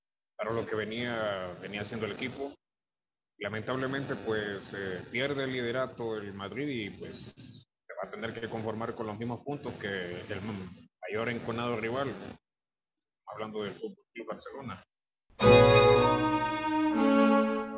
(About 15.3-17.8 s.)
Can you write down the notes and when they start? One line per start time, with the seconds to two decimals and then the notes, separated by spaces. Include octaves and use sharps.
15.40 A1 B2 G#4 B4 C#5 D#6
15.98 D#4
16.93 A3 C#4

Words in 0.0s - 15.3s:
para lo que venía, venía haciendo el equipo. Lamentablemente, pues eh, pierde el liderato el Madrid y pues se va a tener que conformar con los mismos puntos que el mayor enconado rival, hablando del Fútbol Barcelona